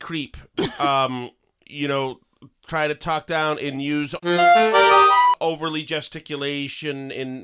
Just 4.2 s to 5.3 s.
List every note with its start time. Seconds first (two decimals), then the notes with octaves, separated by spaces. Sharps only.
4.25 F3
4.38 F5
4.55 A3
4.74 G4 A#4 D5
4.91 G4 D#6
5.11 B5